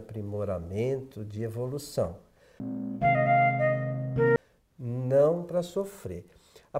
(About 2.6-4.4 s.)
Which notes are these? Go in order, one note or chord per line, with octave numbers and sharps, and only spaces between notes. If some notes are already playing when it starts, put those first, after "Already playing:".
Already playing: A#2 G#3 C4
C3 D#3 G#3 F5
D#5
F5
D#5
C3 D#3 A#3 A#4